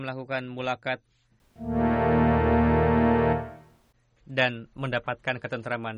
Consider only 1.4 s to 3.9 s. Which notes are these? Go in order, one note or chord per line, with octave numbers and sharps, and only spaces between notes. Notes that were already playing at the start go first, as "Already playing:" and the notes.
D#2 A#2 A3 A#3